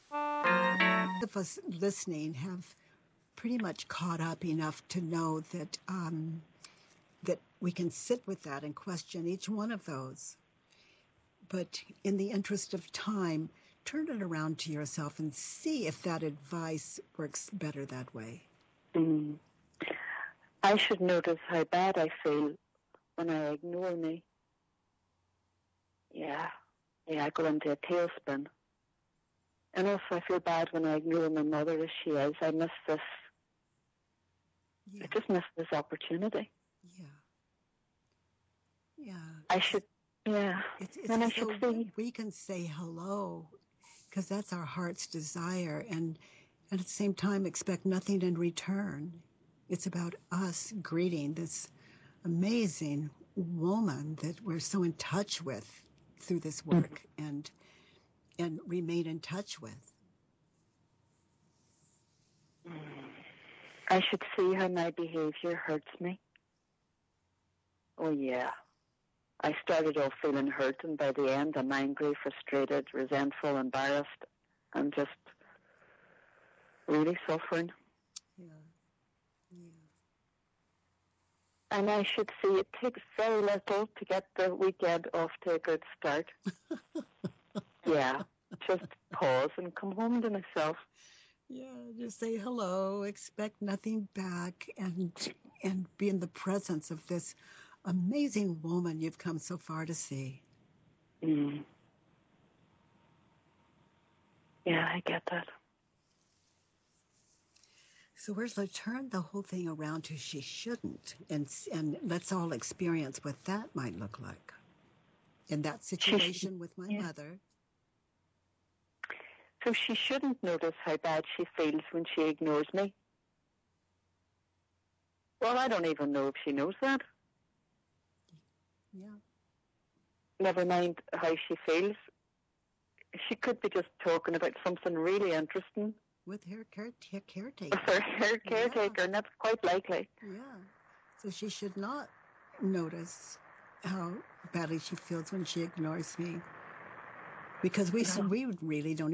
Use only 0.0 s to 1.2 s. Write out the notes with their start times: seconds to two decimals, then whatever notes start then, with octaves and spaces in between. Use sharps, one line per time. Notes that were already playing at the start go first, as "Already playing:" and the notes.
0.13 D4
0.44 F3 F#3 A#3 F4 C5 A#5 A#6
0.80 A3 E4 C#5 D5